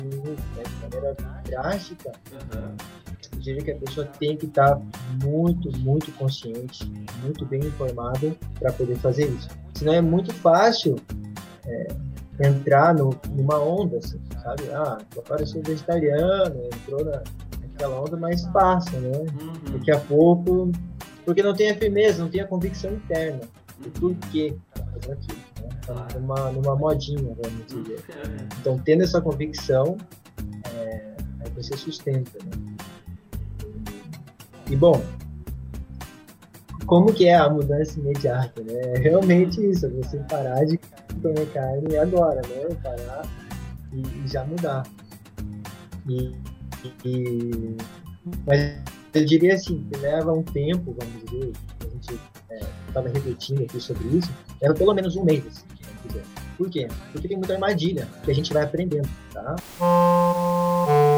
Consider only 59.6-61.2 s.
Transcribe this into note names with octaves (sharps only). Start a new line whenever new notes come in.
F3
F3
D3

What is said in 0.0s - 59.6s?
né, de maneira drástica, uhum. eu diria que a pessoa tem que estar tá muito, muito consciente, muito bem informada para poder fazer isso. Senão é muito fácil é, entrar no, numa onda, assim, sabe? Ah, agora eu sou vegetariano, entrou na, naquela onda, mas passa, né? Uhum. Daqui a pouco, porque não tem a firmeza, não tem a convicção interna do porquê fazendo aquilo. Né? Tá numa, numa modinha, vamos dizer. Então, tendo essa convicção, é, aí você sustenta. Né? E, bom, como que é a mudança imediata, né? É realmente isso, é você parar de comer carne agora, né? Parar e, e já mudar. E, e, mas eu diria assim, que leva um tempo, vamos dizer, gente estava é, refletindo aqui sobre isso, leva pelo menos um mês, assim. Por quê? Porque tem muita armadilha que a gente vai aprendendo, tá?